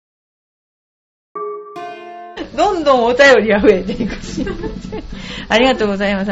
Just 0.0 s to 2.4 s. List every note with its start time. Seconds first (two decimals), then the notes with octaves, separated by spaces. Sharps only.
1.35 G#4
1.76 A3 F4